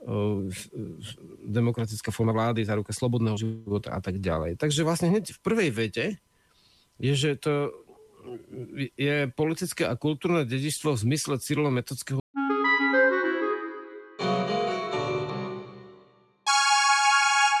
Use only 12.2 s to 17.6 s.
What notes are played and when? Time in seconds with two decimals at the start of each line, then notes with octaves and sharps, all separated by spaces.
12.36 C#4
12.50 G#4
12.64 B5
12.80 C#4
12.93 C5
13.11 F#4
13.24 E4
13.41 G#4
14.19 C2 C#3 E3 F#3 A#3 B3
14.47 E3 G#3 A#3
14.67 E4 F#4
14.92 A1 D2 B2 D4
15.29 C2
16.47 G#5 C#6 F6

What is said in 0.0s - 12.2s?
s- demokratická forma vlády, záruka slobodného života a tak ďalej. Takže vlastne hneď v prvej vete je, že to je politické a kultúrne dedičstvo v zmysle cyrilometodského